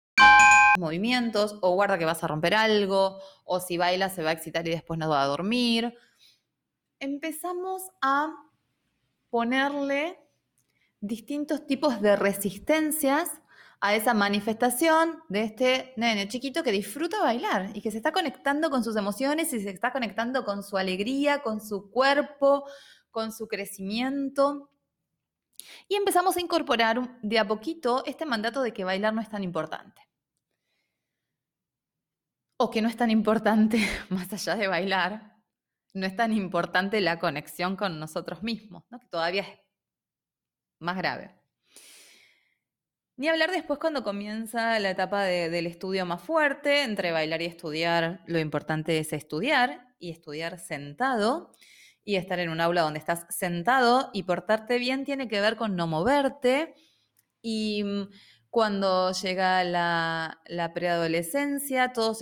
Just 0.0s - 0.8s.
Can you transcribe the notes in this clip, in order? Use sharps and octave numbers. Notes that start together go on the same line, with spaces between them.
G#5 C6 G6 D7
D#7
D#7